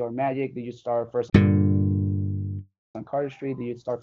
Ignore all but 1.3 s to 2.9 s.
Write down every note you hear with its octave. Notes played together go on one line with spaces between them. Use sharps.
G2 A#2 D3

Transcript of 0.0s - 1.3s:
or magic? Did you start first